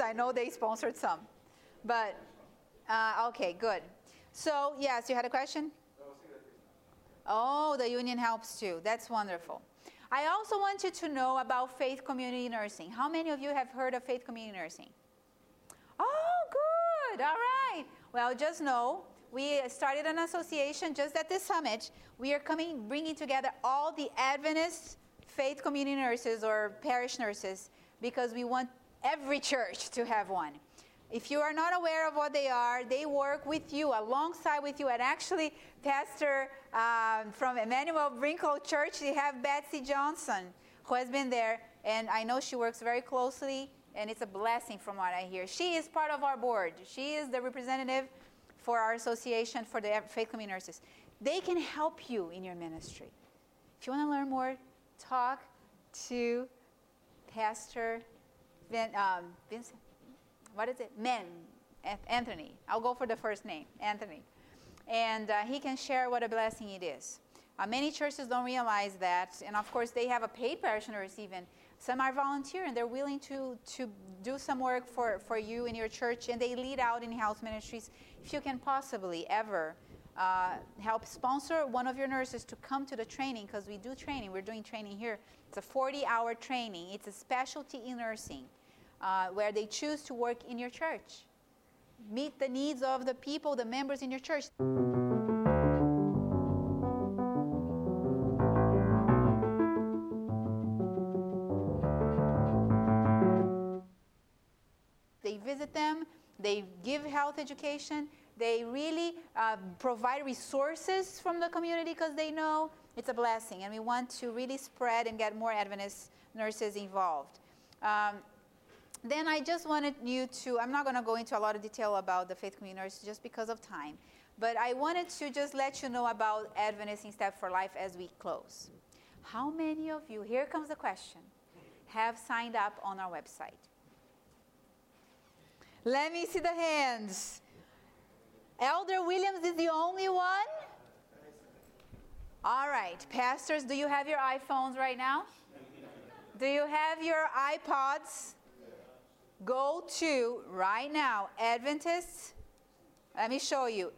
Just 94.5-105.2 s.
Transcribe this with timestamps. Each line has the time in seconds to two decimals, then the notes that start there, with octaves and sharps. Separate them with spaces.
94.59 C3
94.76 B2
94.93 B2
95.11 A3
95.28 A3
95.46 D2
95.63 D3
95.80 D3
95.97 G3
96.14 G1
96.31 F#2
96.48 G1
96.66 F#2
96.83 B3
97.00 G3
97.18 B3
97.35 D3
97.52 E2
97.69 E2
97.86 F#3
98.04 C3
98.21 A1
98.39 A1
98.55 A1
98.72 G3
98.90 A2
99.08 B1
99.25 A2
99.42 A3
99.59 E4
99.76 A3
99.93 E4
100.11 A3
100.28 A2
100.45 A2
100.63 A2
100.80 F#3
100.97 F#3
101.14 F#3
101.33 F#3
101.49 G2
101.67 D2
101.83 D2
102.01 A3
102.18 D2
102.35 A2
102.52 A1
102.70 A2
102.87 A2
103.05 A2
103.21 F#3
103.40 F#3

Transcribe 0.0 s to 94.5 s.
I know they sponsored some. But, uh, okay, good. So, yes, you had a question? Oh, the union helps too. That's wonderful. I also want you to know about faith community nursing. How many of you have heard of faith community nursing? Oh, good. All right. Well, just know we started an association just at this summit. We are coming, bringing together all the Adventist faith community nurses or parish nurses because we want every church to have one. If you are not aware of what they are, they work with you, alongside with you. And actually, Pastor um, from Emmanuel Brinklow Church, they have Betsy Johnson, who has been there, and I know she works very closely and it's a blessing from what I hear. She is part of our board. She is the representative for our association for the faith community nurses. They can help you in your ministry. If you want to learn more, talk to Pastor Vin, um, Vincent. What is it? Men, Anthony. I'll go for the first name, Anthony. And uh, he can share what a blessing it is. Uh, many churches don't realize that, and of course, they have a paid parishioners even some are volunteer and they're willing to, to do some work for, for you in your church and they lead out in health ministries. If you can possibly ever uh, help sponsor one of your nurses to come to the training, because we do training, we're doing training here. It's a 40 hour training, it's a specialty in nursing uh, where they choose to work in your church. meet the needs of the people, the members in your church.